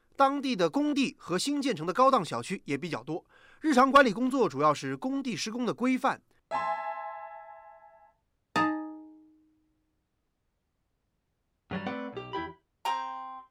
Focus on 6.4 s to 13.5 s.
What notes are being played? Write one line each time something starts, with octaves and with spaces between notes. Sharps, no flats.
E5 G#5 A5 C6
D#4 G#4 A5 A#5
G2 F#3 G3
A3 C4 B4 D5 F#5
B1 G4
E2 E4 G4 B5
C4 G4 A#5